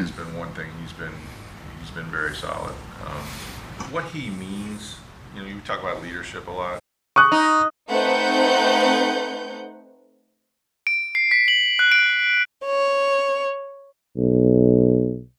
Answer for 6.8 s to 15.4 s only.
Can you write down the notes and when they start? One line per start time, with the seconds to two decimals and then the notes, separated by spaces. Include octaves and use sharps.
7.16 C#6 D#6 F#6
7.32 D#4
7.89 A3 C4 D#4 B4 F#5 G6
10.87 D7
11.15 C7
11.31 B6
11.48 F#7
11.79 F#6
11.92 D7
12.66 C#5
14.17 B1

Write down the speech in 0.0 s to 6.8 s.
it's been one thing. He's been he's been very solid. Um, what he means, you know, you talk about leadership a lot.